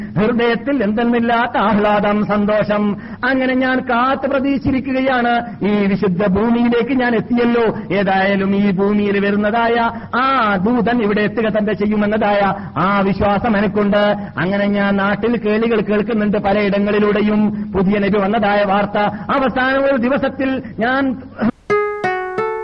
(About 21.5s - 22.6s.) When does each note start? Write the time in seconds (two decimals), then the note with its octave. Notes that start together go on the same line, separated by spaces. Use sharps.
21.70 G#4
22.04 F#4
22.38 A4